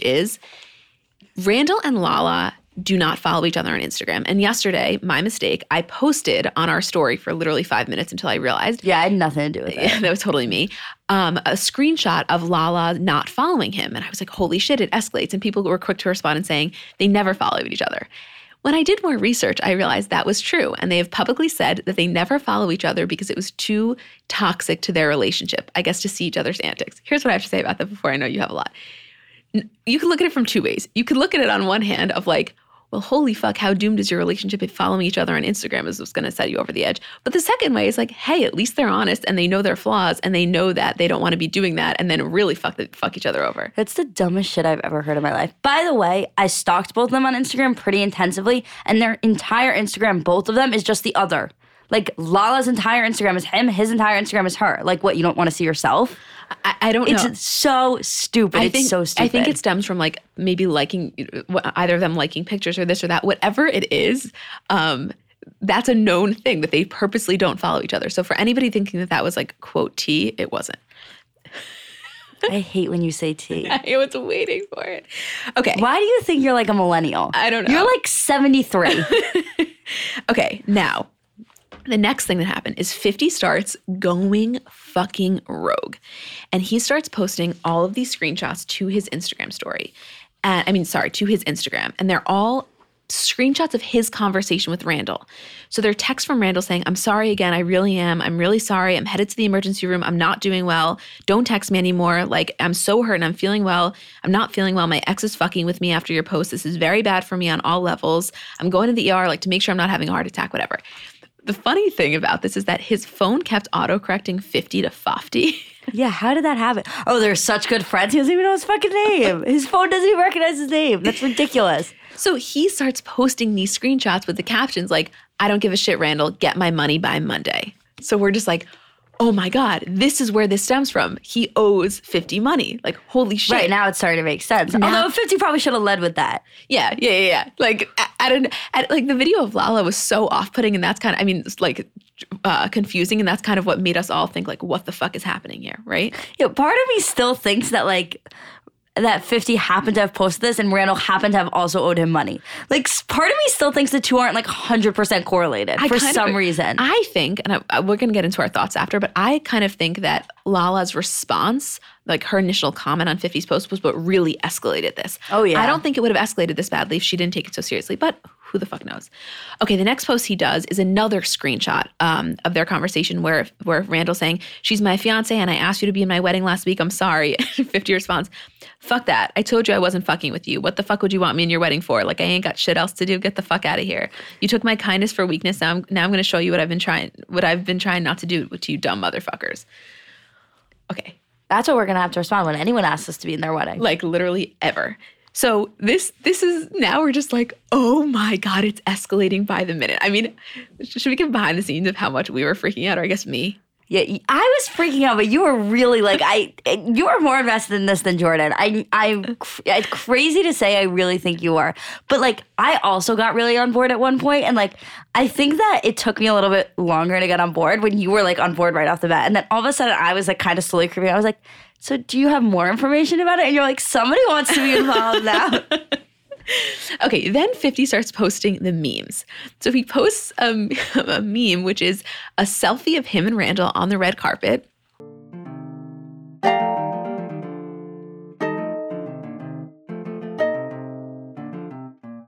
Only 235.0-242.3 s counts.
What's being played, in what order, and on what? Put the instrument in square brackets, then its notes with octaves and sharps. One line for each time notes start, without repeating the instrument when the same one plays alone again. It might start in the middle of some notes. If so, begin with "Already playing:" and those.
Already playing: [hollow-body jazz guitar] A#2 D3 [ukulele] A4
[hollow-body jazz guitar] F3
C3 D#3
[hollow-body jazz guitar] F3 A3 [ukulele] G4 D5 F5 A#5
[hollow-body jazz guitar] F3 A3
D#3 G3
F3 A3
G3 A#3
F3 A3
D#3 G3
D3 F3
[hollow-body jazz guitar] D#3 G3 [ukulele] D#4 A4 D#5
[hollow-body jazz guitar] F3 A3
D3 F3
C3 D#3
A#2 D3
C3 D#3
F3 A3
F3 A3
F3 A3
[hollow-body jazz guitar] A#2 [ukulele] D#4 A4 D#5
[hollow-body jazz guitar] C3
C3
A#2 D3
D3 F3
C3
A#2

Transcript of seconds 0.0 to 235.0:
is Randall and Lala do not follow each other on Instagram. And yesterday, my mistake, I posted on our story for literally five minutes until I realized yeah, I had nothing to do with it. yeah, that was totally me. Um, a screenshot of Lala not following him. And I was like, holy shit, it escalates. And people were quick to respond and saying they never followed each other. When I did more research, I realized that was true. And they have publicly said that they never follow each other because it was too toxic to their relationship, I guess, to see each other's antics. Here's what I have to say about that before I know you have a lot. You can look at it from two ways. You could look at it on one hand of like, well, holy fuck, how doomed is your relationship if following each other on Instagram is what's going to set you over the edge? But the second way is like, hey, at least they're honest and they know their flaws and they know that they don't want to be doing that and then really fuck the, fuck each other over. That's the dumbest shit I've ever heard in my life. By the way, I stalked both of them on Instagram pretty intensively, and their entire Instagram, both of them, is just the other. Like Lala's entire Instagram is him, his entire Instagram is her. Like what, you don't want to see yourself? I, I don't It's know. so stupid. I it's think so stupid. I think it stems from like maybe liking either of them liking pictures or this or that. Whatever it is, um, that's a known thing that they purposely don't follow each other. So for anybody thinking that that was like quote tea, it wasn't. I hate when you say T. I was waiting for it. Okay. Why do you think you're like a millennial? I don't know. You're like 73. Okay, now the next thing that happened is 50 starts going fucking rogue. And he starts posting all of these screenshots to his Instagram story. And I mean, sorry, to his Instagram. And they're all screenshots of his conversation with Randall. So they're texts from Randall saying, I'm sorry again. I really am. I'm really sorry. I'm headed to the emergency room. I'm not doing well. Don't text me anymore. Like, I'm so hurt and I'm feeling well. I'm not feeling well. My ex is fucking with me after your post. This is very bad for me on all levels. I'm going to the ER, like, to make sure I'm not having a heart attack, whatever. The funny thing about this is that his phone kept autocorrecting 50 to Fofty. yeah, how did that happen? Oh, they're such good friends. He doesn't even know his fucking name. His phone doesn't even recognize his name. That's ridiculous. So he starts posting these screenshots with the captions like, I don't give a shit, Randall, get my money by Monday. So we're just like, oh my God, this is where this stems from. He owes 50 money. Like, holy shit. Right now, it's starting to make sense. Although 50 probably should have led with that. Yeah, yeah, yeah, yeah. Like, at, an, at like the video of Lala was so off-putting, and that's kind of, I mean, it's like uh, confusing, and that's kind of what made us all think like, what the fuck is happening here, right? Know, part of me still thinks that like that 50 happened to have posted this and Randall happened to have also owed him money. Like part of me still thinks the two aren't like 100% correlated I for some of- reason. I think, and I, we're going to get into our thoughts after, but I kind of think that Lala's response, like her initial comment on 50's post, was what really escalated this. Oh, yeah. I don't think it would have escalated this badly if she didn't take it so seriously, but who the fuck knows? Okay, the next post he does is another screenshot um, of their conversation where where Randall's saying, "She's my fiance, and I asked you to be in my wedding last week. I'm sorry." 50 responds, "Fuck that! I told you I wasn't fucking with you. What the fuck would you want me in your wedding for? Like I ain't got shit else to do. Get the fuck out of here. You took my kindness for weakness. Now I'm now I'm going to show you what I've been trying what I've been trying not to do to you dumb motherfuckers." Okay. That's what we're gonna have to respond when anyone asks us to be in their wedding. like literally ever. So this this is now we're just like, oh my god, it's escalating by the minute. I mean, should we get behind the scenes of how much we were freaking out, or I guess me? Yeah, I was freaking out, but you were really like I. Eh, you were more invested in this than Jordan. I, I, it's crazy to say. I really think you are, but like I also got really on board at one point, and like I think that it took me a little bit longer to get on board when you were like on board right off the bat, and then all of a sudden I was like kind of slowly creeping. I was like, so do you have more information about it? And you're like, somebody wants to be involved now. Okay, then 50 starts posting the memes. So he posts um, a meme, which is a selfie of him and Randall on the red carpet.